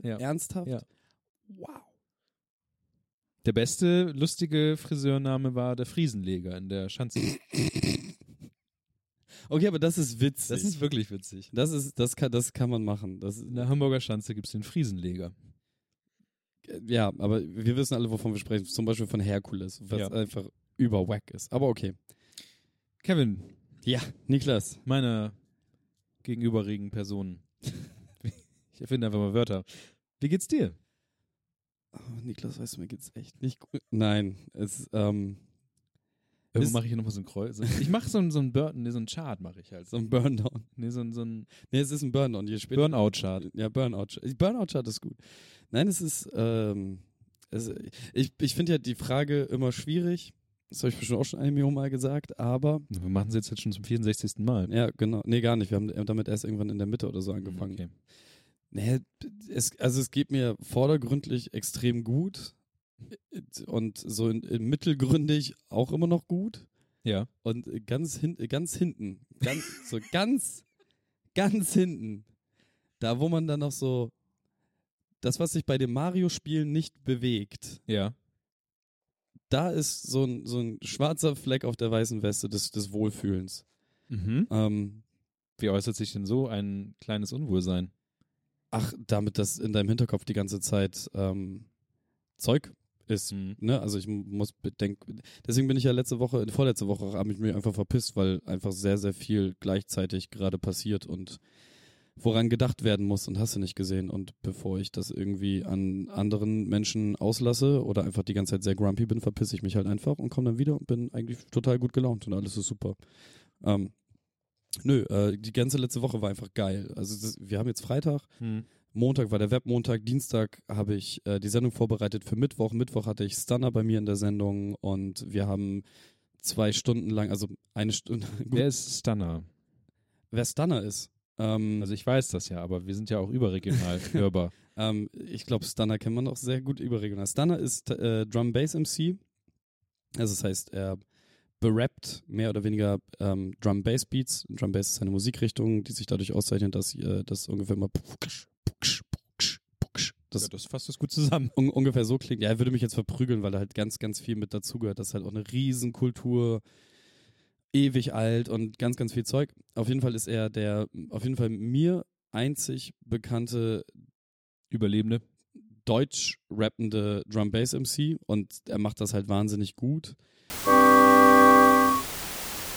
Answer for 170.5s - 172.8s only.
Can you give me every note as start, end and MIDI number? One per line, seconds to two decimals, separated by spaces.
170.66 171.98 43
170.66 171.98 60
170.66 171.98 67
170.66 171.98 85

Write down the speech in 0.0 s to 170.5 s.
ja. Ernsthaft? Ja. Wow. Der beste lustige Friseurname war der Friesenleger in der Schanze. Okay, aber das ist witzig. Das ist wirklich witzig. das ist, das kann, das kann man machen. Das In der Hamburger Schanze gibt's den Friesenleger. ja, aber wir wissen alle, wovon wir sprechen. Zum Beispiel von Herkules, was Ja. einfach über Wack ist. Aber okay. Kevin, Ja, Niklas. meiner gegenüberliegenden Person. ich erfinde einfach mal Wörter. Wie geht's dir? Oh, Niklas, weißt du, mir geht's echt nicht gut. Nein, es, ähm, Irgendwo Ist- mache ich hier nochmal so ein Kreuz. Ich mache so, ein- so ein Burn, nee, so ein Chart mache ich halt. so ein Burndown. Nee, so ein, so ein Nee, es ist ein. Je später, Burnout-Chart. Ja, Burnout. Burnout-Chart ist gut. Nein, es ist, ähm, es, ich, ich finde ja die Frage immer schwierig. Das habe ich bestimmt auch schon eine Million Mal gesagt, aber, Wir machen es jetzt, jetzt schon zum 64. Mal. ja, genau. Nee, gar nicht. Wir haben damit erst irgendwann in der Mitte oder so angefangen. Okay. Nee, es, also es geht mir vordergründlich extrem gut und so in, in mittelgründig auch immer noch gut. Ja. Und ganz, hin, ganz hinten, ganz, so ganz, ganz hinten, da wo man dann noch so, das, was sich bei den Mario-Spielen nicht bewegt, Ja. Da ist so ein, so ein schwarzer Fleck auf der weißen Weste des, des Wohlfühlens. Mhm. Ähm, Wie äußert sich denn so ein kleines Unwohlsein? ach, damit das in deinem Hinterkopf die ganze Zeit ähm, Zeug ist. Mhm. Ne? Also ich muss bedenken, deswegen bin ich ja letzte Woche, vorletzte Woche habe ich mich einfach verpisst, weil einfach sehr, sehr viel gleichzeitig gerade passiert und woran gedacht werden muss und hast du nicht gesehen. Und bevor ich das irgendwie an anderen Menschen auslasse oder einfach die ganze Zeit sehr grumpy bin, verpisse ich mich halt einfach und komme dann wieder und bin eigentlich total gut gelaunt und alles ist super. Ähm, nö, äh, die ganze letzte Woche war einfach geil. Also das, wir haben jetzt Freitag, Hm. Montag war der Webmontag, Dienstag habe ich äh, die Sendung vorbereitet für Mittwoch. Mittwoch hatte ich Stunner bei mir in der Sendung und wir haben zwei Stunden lang, also eine Stunde. Wer ist Stunner? Wer Stunner ist? Ähm, Also ich weiß das ja, aber wir sind ja auch überregional hörbar. ähm, ich glaube, Stunner kennt man auch sehr gut überregional. Stunner ist äh, Drum Bass MC. Also das heißt, er berappt mehr oder weniger ähm, Drum Bass Beats. Drum Bass ist eine Musikrichtung, die sich dadurch auszeichnet, dass äh, das ungefähr immer das ja, das fasst das gut zusammen. un ungefähr so klingt. Ja, er würde mich jetzt verprügeln, weil da halt ganz, ganz viel mit dazugehört. Das ist halt auch eine Riesenkultur, ewig alt und ganz, ganz viel Zeug. Auf jeden Fall ist er der, auf jeden Fall mir einzig bekannte Überlebende. deutsch rappende Drum Bass MC und er macht das halt wahnsinnig gut.